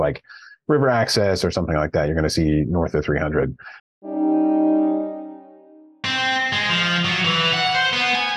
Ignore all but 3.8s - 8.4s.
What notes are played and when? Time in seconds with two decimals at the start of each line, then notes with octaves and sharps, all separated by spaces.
4.04 G3 C#4 D#4
6.05 C4
6.53 G#3
6.69 F3
7.05 F#3
7.24 E3
7.53 F#5
7.75 C5
7.93 B3
8.15 G#5